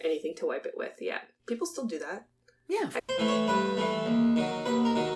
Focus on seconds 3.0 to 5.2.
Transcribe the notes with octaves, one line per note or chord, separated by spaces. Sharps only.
C5
E3 A3
C#5
G2 B4
E3 A3
D#2
D#3 F#3
D#2 B4
A#4
D#3 F#3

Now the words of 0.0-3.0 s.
anything to wipe it with. Yeah, people still do that. Yeah, I.